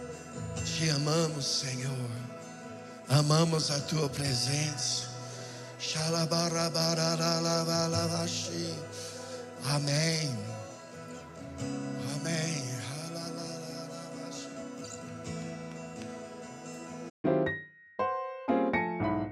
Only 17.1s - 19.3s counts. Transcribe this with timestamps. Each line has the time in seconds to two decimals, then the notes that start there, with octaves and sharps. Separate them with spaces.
17.24 D#3 F#3 C4 E4 F4 G4
17.46 A#6
17.99 B4 C5 F#5
18.48 G3 A#3 C4 C#4 F4 G#4
18.73 F3 A3 G#5 A5 A#6 C#7
19.00 B1 G#2 E4 B5